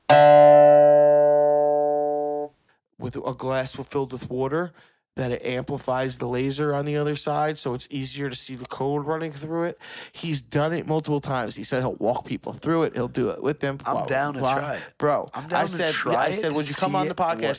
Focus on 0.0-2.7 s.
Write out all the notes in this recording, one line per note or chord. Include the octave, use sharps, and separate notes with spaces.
D3 E5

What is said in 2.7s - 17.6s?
with a glass filled with water, that it amplifies the laser on the other side, so it's easier to see the code running through it. He's done it multiple times. He said he'll walk people through it. He'll do it with them. I'm blah, down to blah. try it. bro. I'm down I to said, try I said, would you come on the podcast?